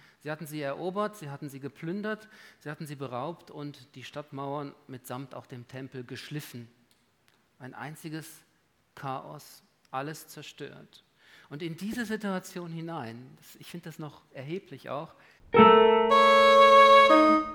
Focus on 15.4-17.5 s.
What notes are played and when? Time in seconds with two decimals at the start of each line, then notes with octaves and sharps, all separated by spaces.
15.54 A3 A4 A#4
16.11 C#5
17.10 D#4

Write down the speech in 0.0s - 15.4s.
Sie hatten sie erobert, sie hatten sie geplündert, sie hatten sie beraubt und die Stadtmauern mitsamt auch dem Tempel geschliffen. Ein einziges Chaos, alles zerstört. Und in diese Situation hinein, ich finde das noch erheblich auch,